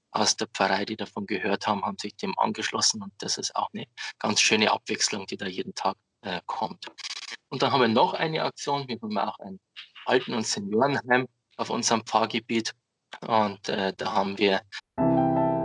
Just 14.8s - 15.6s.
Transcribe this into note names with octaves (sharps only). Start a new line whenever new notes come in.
C2 C3 E3 E5 A5
G5
E5 A5